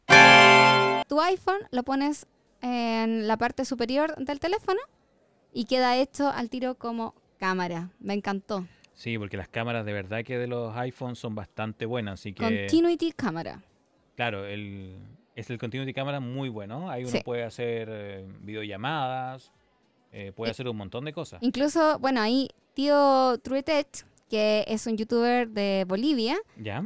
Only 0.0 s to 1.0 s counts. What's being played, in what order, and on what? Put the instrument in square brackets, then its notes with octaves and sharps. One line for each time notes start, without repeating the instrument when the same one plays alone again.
[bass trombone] C3 [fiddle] A3 C6 [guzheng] G4 D5 G#5 [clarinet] F5